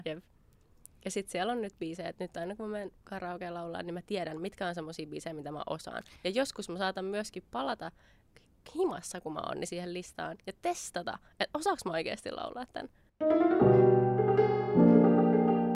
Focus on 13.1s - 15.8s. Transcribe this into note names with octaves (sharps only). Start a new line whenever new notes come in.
D#4
E4
F4
F#4
B2 G3 B3 G4
G#4
G4
G#4
F3 A#3 D4
G#4
G4
G4
G#4
G4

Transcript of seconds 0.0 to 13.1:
Jep. Ja sitten siellä on nyt biisejä, että nyt aina kun mä menen karaoke laulaa, niin mä tiedän, mitkä on semmoisia biisejä, mitä mä osaan. Ja joskus mä saatan myöskin palata himassa, kun mä oon, niin siihen listaan ja testata, että osaaks mä oikeasti laulaa tämän.